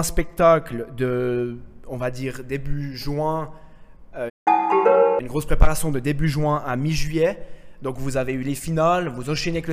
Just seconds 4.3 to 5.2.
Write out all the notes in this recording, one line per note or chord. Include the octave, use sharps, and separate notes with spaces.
E4 F#5 G#5 A5 D#6
G4 A5 B5
A#4 B4 C#5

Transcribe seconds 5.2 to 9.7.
une grosse préparation de début juin à mi-juillet. Donc vous avez eu les finales, vous enchaînez avec le